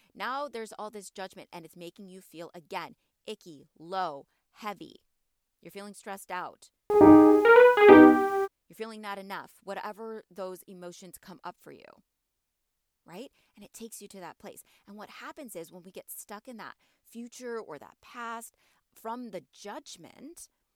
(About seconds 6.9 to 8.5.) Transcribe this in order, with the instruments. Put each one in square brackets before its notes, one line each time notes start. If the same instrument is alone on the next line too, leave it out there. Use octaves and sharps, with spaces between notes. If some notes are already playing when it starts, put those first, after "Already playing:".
Already playing: [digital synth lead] G#4
[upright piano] D#4 G4
[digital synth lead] A#4
B4
G#4
[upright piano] B3 D#4 [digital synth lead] G4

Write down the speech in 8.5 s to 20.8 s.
You're feeling not enough, whatever those emotions come up for you. right? And it takes you to that place. And what happens is when we get stuck in that future or that past from the judgment,